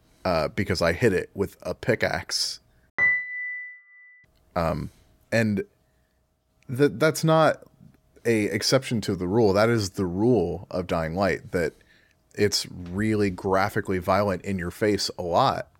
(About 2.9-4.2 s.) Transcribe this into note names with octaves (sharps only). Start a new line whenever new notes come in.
B6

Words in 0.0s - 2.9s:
uh, because I hit it with a pickaxe.